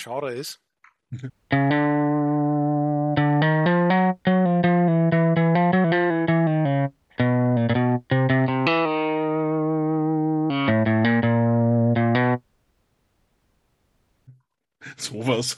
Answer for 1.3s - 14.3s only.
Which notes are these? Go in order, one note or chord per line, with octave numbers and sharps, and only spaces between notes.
C#3
D3
D3
D#3
F3
F#3
F#3
F3
F3
E3
E3
E3
F3
F#3
E3
F3
E3
E3
D#3
C#3
B2
A#2
A#2
B2
C3
C3
C3
E3
D#3
C#3
A2
A2
A#2
A#2
A#2
B2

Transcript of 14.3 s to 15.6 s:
Sowas.